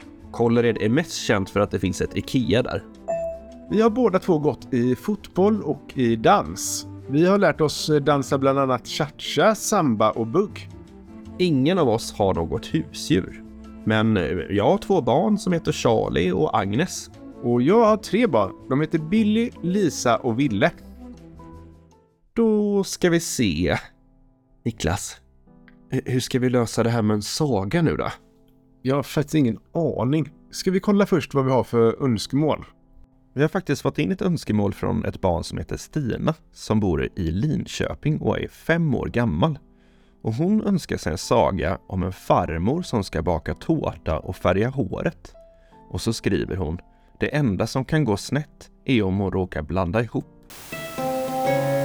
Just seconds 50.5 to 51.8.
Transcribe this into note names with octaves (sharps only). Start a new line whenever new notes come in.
E5
C4
C4
C#3 C#5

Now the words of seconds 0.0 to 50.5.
Kållered är mest känt för att det finns ett IKEA där. Vi har båda två gått i fotboll och i dans. Vi har lärt oss dansa bland annat cha-cha, samba och bugg. Ingen av oss har något husdjur. Men eh, jag har två barn som heter Charlie och Agnes. Och jag har tre barn. De heter Billy, Lisa och Ville. Då ska vi se. Niklas, hur ska vi lösa det här med en saga nu då? Jag har faktiskt ingen aning. Ska vi kolla först vad vi har för önskemål? Vi har faktiskt fått in ett önskemål från ett barn som heter Stina som bor i Linköping och är fem år gammal. Och hon önskar sig en saga om en farmor som ska baka tårta och färga håret. Och så skriver hon Det enda som kan gå snett är om hon råkar blanda ihop